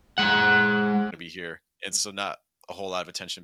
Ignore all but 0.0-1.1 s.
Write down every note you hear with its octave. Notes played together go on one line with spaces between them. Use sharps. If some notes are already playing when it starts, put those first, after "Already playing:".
G#3 F#5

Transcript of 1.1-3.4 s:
to be here. And so, not a whole lot of attention